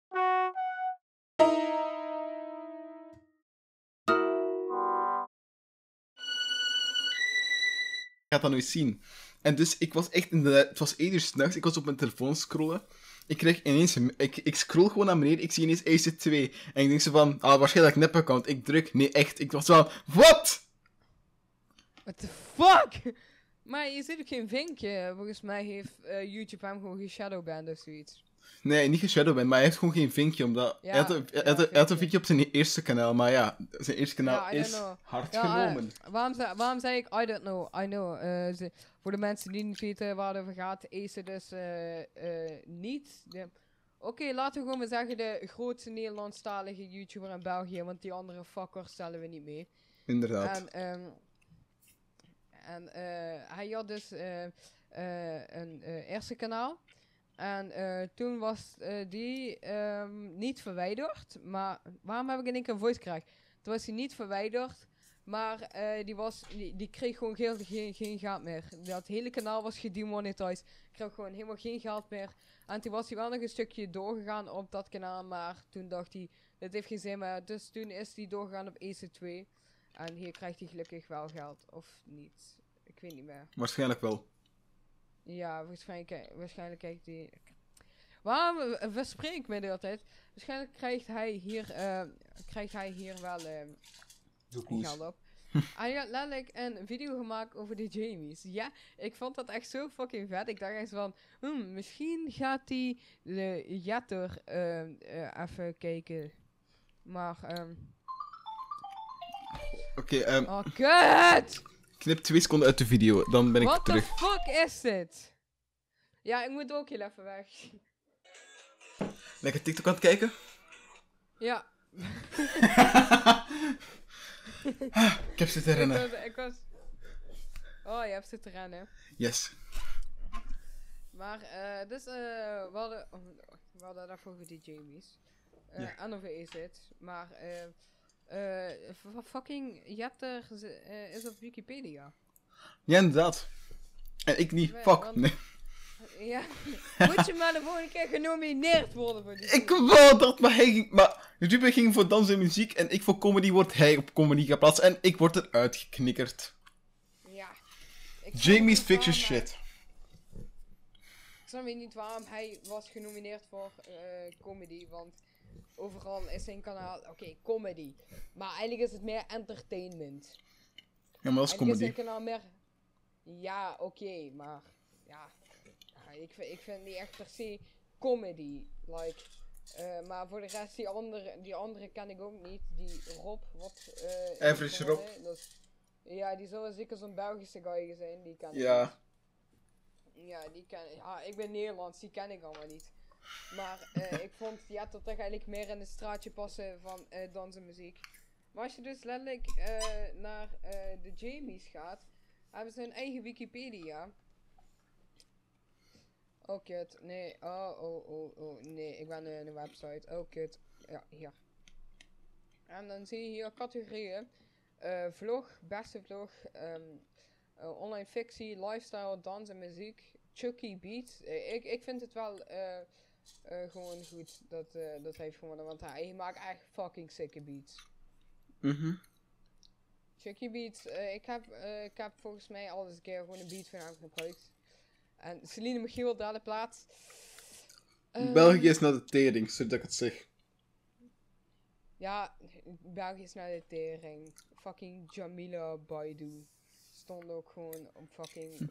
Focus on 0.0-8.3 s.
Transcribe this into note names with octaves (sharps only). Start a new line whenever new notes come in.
F#4
F#5
D#4 E4 D#5 A#5
E4 F#4 A#4 D#6 F6
G3 B3 C6
F#6
B6